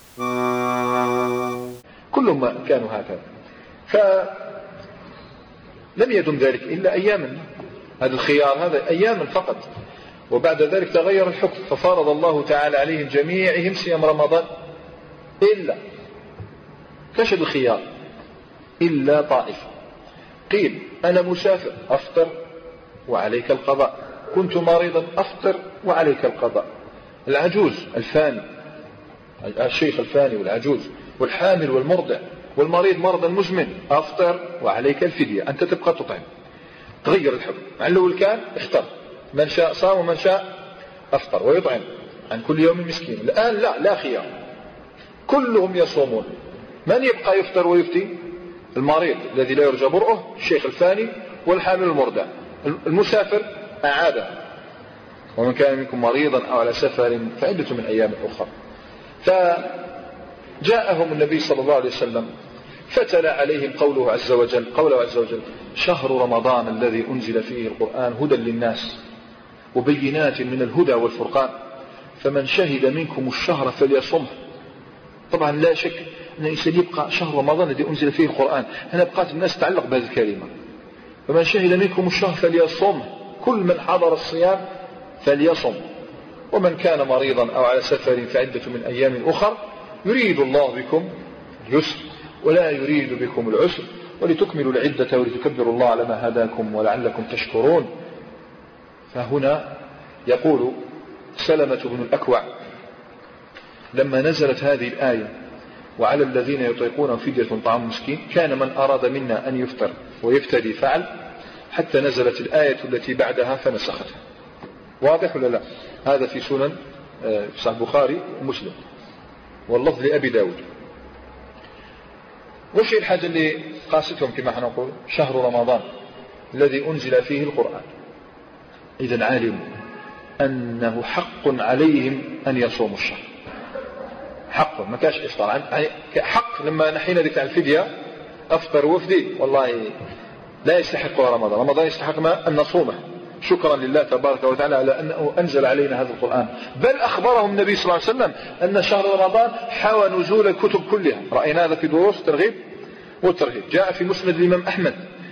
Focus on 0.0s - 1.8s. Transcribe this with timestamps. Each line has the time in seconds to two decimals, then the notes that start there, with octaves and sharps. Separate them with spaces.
0.19 B2 F#4 D6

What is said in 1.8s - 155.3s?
كلهم كانوا هكذا. فلم يدم ذلك إلا أياما. هذا الخيار هذا أياما فقط. وبعد ذلك تغير الحكم. ففرض الله تعالى عليهم جميعهم صيام رمضان. إلا. كشف الخيار إلا طائفة قيل أنا مسافر أفطر وعليك القضاء. كنت مريضا أفطر وعليك القضاء. العجوز الفاني الشيخ الفاني والعجوز والحامل والمرضع والمريض مرضا مزمن أفطر وعليك الفدية. أنت تبقى تطعم. تغير الحكم. مع الأول كان اختر من شاء صام ومن شاء أفطر ويطعم. عن كل يوم مسكين. الآن لا لا خيار. كلهم يصومون. من يبقى يفطر ويفتي المريض الذي لا يرجى برؤه الشيخ الفاني والحامل المرضع المسافر أعاده. ومن كان منكم مريضا أو على سفر فعدة من أيام أخرى. فجاءهم النبي صلى الله عليه وسلم فتلا عليهم قوله عز وجل قوله عز وجل شهر رمضان الذي أنزل فيه القرآن هدى للناس وبينات من الهدى والفرقان فمن شهد منكم الشهر فليصمه. طبعا لا شك أن الإنسان يبقى شهر رمضان الذي أنزل فيه القرآن. هنا بقات الناس تعلق بهذه الكلمة. فمن شهد منكم الشهر فليصمه كل من حضر الصيام فليصم. ومن كان مريضا أو على سفر فعدة من أيام أخر يريد الله بكم اليسر ولا يريد بكم العسر. ولتكملوا العدة ولتكبروا الله على ما هداكم ولعلكم تشكرون. فهنا يقول سلمة بن الأكوع لما نزلت هذه الآية وعلى الذين يطيقون فدية طعام مسكين كان من أراد منا أن يفطر ويفتدي فعل حتى نزلت الآية التي بعدها فنسختها واضح ولا لا؟ هذا في سنن آه، صحيح البخاري ومسلم. واللفظ لأبي داود. وش الحاجة اللي قاستهم كما نقول؟ شهر رمضان الذي أنزل فيه القرآن. إذا علموا أنه حق عليهم أن يصوموا الشهر. حق ما كاش إفطار يعني حق لما نحينا ذيك الفدية أفطر وفدي والله لا يستحقها رمضان. رمضان يستحق ما؟ أن نصومه. شكرا لله تبارك وتعالى على أنه أنزل علينا هذا القرآن. بل أخبرهم النبي صلى الله عليه وسلم أن شهر رمضان حوى نزول الكتب كلها. رأينا هذا في دروس الترغيب والترهيب جاء في مسند الإمام أحمد